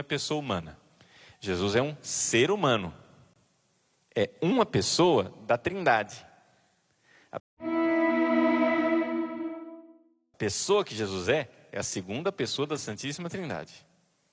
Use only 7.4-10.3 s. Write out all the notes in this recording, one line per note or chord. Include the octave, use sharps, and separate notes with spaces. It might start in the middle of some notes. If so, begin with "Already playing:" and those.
B3 D#4 E4